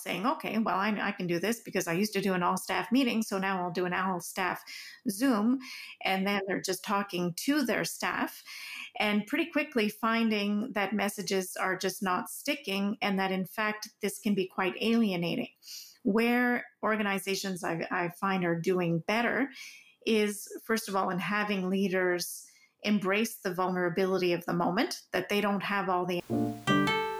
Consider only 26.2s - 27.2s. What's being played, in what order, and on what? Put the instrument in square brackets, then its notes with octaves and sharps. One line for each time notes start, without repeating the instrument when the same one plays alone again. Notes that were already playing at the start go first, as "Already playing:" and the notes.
[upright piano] A#2 A3 D4
[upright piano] D3 G3 D4 [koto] G4
[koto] A4